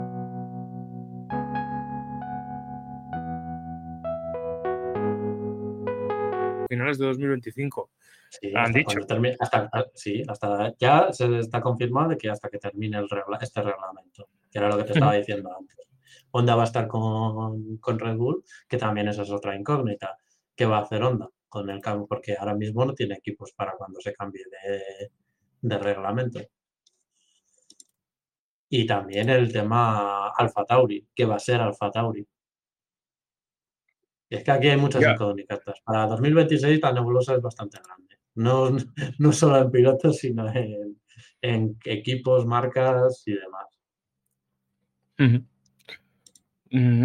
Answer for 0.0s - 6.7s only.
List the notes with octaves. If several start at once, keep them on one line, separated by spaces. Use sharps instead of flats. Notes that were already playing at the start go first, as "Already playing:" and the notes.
Already playing: B2 F#3 B3 F#5
C#2 C#3 G#3 B3 G#5
G#5
F#5
E2 E3 B3 F#5
E5
B4
F#4
G#2 G#3 B3 G#4
B4
G#4
F#4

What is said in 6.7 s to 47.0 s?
finales de 2025. Sí, han dicho. sí, hasta ya se está confirmado que hasta que termine el este reglamento, que era lo que te estaba diciendo antes. Honda va a estar con, Red Bull, que también esa es otra incógnita. ¿Qué va a hacer Honda con el cambio? Porque ahora mismo no tiene equipos para cuando se cambie de, reglamento. Y también el tema Alfa Tauri, ¿qué va a ser Alfa Tauri? Es que aquí hay muchas incógnitas. Para 2026 la nebulosa es bastante grande. No, no solo en pilotos, sino en, equipos, marcas y demás. Mm,